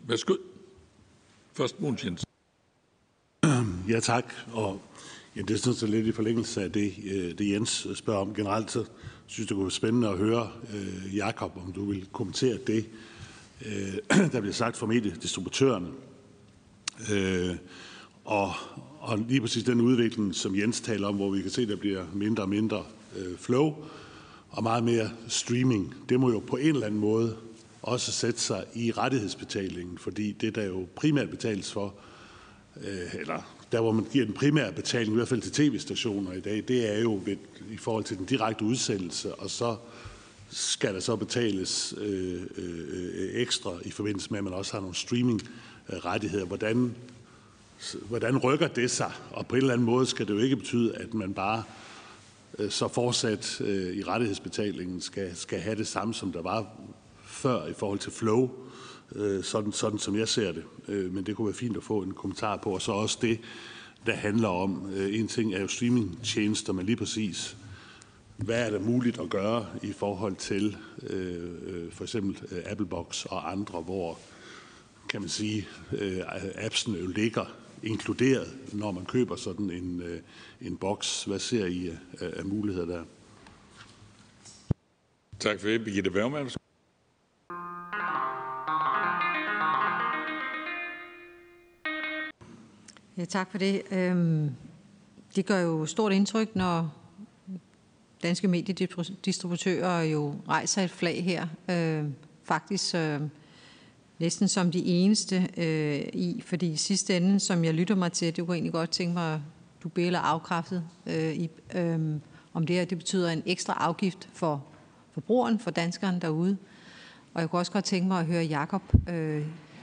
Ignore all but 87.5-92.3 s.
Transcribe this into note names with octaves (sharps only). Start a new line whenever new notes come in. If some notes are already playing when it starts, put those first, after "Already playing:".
Already playing: F3
G#3
F3
D#3
C3
D#3
D#3
C3
G#3
F3
F4
D#4
G#3
D#3
C3
G#3
F3
A#3
D#4
D#4
C4
D#4
F4
D#4
D#4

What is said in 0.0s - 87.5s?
Værsgo. Først Mogens Jensen. Ja, tak. Og ja, det er sådan set lidt i forlængelse af det, øh, det Jens spørger om. Generelt så synes det kunne være spændende at høre, øh, Jakob, om du vil kommentere det, øh, der bliver sagt fra mediedistributørerne. Øh, og, og lige præcis den udvikling, som Jens taler om, hvor vi kan se, der bliver mindre og mindre øh, flow og meget mere streaming, det må jo på en eller anden måde også sætte sig i rettighedsbetalingen, fordi det, der jo primært betales for, øh, eller der hvor man giver den primære betaling, i hvert fald til tv-stationer i dag, det er jo ved, i forhold til den direkte udsendelse, og så skal der så betales øh, øh, ekstra i forbindelse med, at man også har nogle streaming-rettigheder. Hvordan, hvordan rykker det sig? Og på en eller anden måde skal det jo ikke betyde, at man bare øh, så fortsat øh, i rettighedsbetalingen skal, skal have det samme, som der var før i forhold til flow, øh, Øh, sådan, sådan som jeg ser det. Øh, men det kunne være fint at få en kommentar på. Og så også det, der handler om, øh, en ting er jo streamingtjenester, men lige præcis, hvad er der muligt at gøre i forhold til øh, øh for eksempel øh, Applebox og andre, hvor kan man sige, øh, appsen jo ligger inkluderet, når man køber sådan en, øh, en boks. Hvad ser I af, af muligheder der? Tak for det, Birgitte Bergmann.